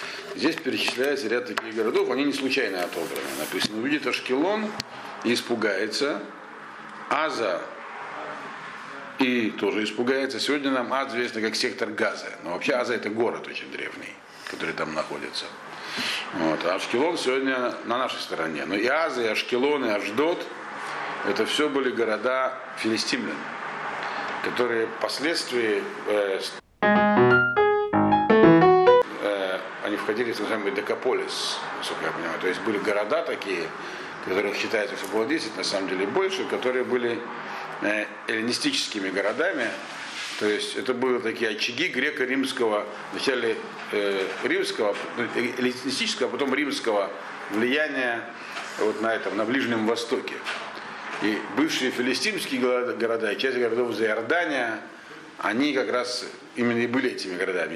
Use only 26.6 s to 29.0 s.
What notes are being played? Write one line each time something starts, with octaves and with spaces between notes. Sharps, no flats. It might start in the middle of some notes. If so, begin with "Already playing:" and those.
G#3
G#3
B2
F6
G#4
G#1
G#5
A3
E3
F#4
B4